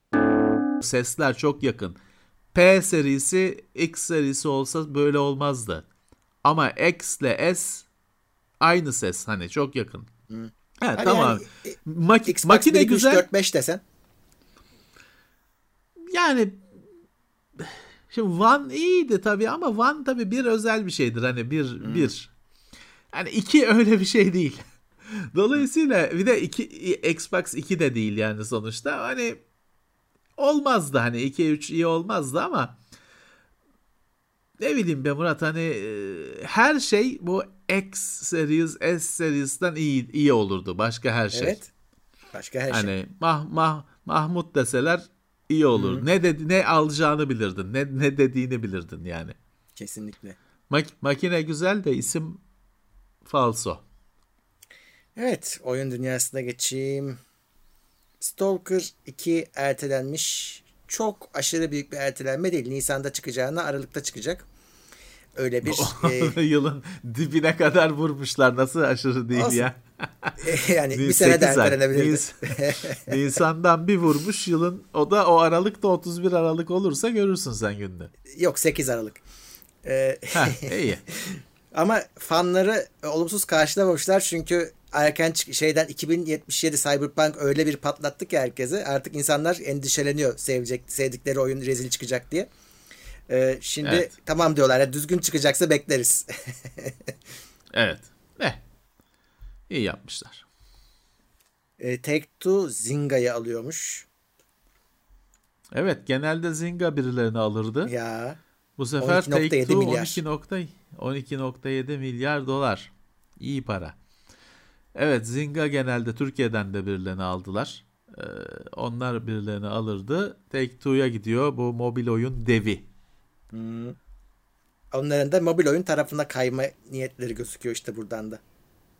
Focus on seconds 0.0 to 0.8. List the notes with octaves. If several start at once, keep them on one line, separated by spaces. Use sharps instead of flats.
A2 C4 D4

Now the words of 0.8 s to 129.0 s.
Sesler çok yakın. P serisi X serisi olsa böyle olmazdı. Ama X ile S aynı ses hani çok yakın. Hı. Evet hani tamam. Yani, e, Mak- Xbox makine 1, güzel. 4 5 desen. Yani Şimdi One iyiydi tabii ama One tabii bir özel bir şeydir. Hani bir hmm. bir yani iki öyle bir şey değil. Dolayısıyla bir de iki, Xbox 2 de değil yani sonuçta. Hani olmazdı hani 2 3 iyi olmazdı ama ne bileyim be Murat hani e, her şey bu X series S serisinden iyi iyi olurdu. Başka her şey. Evet. Başka her hani, şey. Hani Mah, Mah, Mahmut deseler iyi olur. Hı. Ne dedi ne alacağını bilirdin. Ne ne dediğini bilirdin yani. Kesinlikle. Mak- makine güzel de isim Falso. Evet oyun dünyasına geçeyim. Stalker 2 ertelenmiş. Çok aşırı büyük bir ertelenme değil. Nisan'da çıkacağına Aralık'ta çıkacak. Öyle bir... e... Yılın dibine kadar vurmuşlar. Nasıl aşırı değil Olsun. ya? yani bir sene de ertelenebilirdi. Nis, Nisan'dan bir vurmuş yılın. O da o Aralık'ta 31 Aralık olursa görürsün sen günde. Yok 8 Aralık. Ee, Heh, iyi. Ama fanları olumsuz karşılamamışlar çünkü erken şeyden 2077 Cyberpunk öyle bir patlattı ki herkese. Artık insanlar endişeleniyor sevecek sevdikleri oyun rezil çıkacak diye. Ee, şimdi evet. tamam diyorlar. Yani düzgün çıkacaksa bekleriz. evet. Ne? İyi yapmışlar. E, Take Two Zinga'yı alıyormuş. Evet genelde Zynga birilerini alırdı. Ya. Bu sefer Take Two 12.7 12.7 milyar dolar. İyi para. Evet Zynga genelde Türkiye'den de birilerini aldılar. Ee, onlar birilerini alırdı. Take Two'ya gidiyor bu mobil oyun devi. Hmm. Onların da mobil oyun tarafına kayma niyetleri gözüküyor işte buradan da.